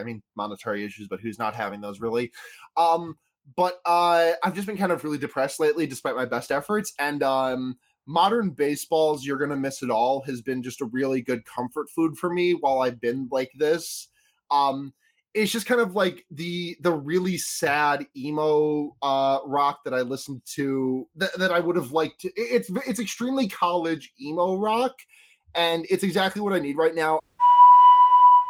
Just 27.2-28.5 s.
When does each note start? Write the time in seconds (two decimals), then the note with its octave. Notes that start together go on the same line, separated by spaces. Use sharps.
27.41 B5